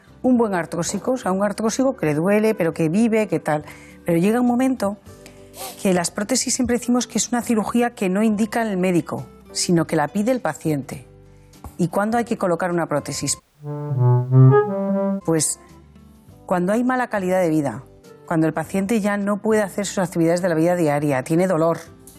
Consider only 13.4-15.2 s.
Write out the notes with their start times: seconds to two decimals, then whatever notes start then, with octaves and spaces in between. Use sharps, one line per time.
13.58 D3
13.92 B2
14.28 C3
14.51 G#4
14.64 G3
14.90 G3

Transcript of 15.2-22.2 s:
Pues cuando hay mala calidad de vida, cuando el paciente ya no puede hacer sus actividades de la vida diaria, tiene dolor,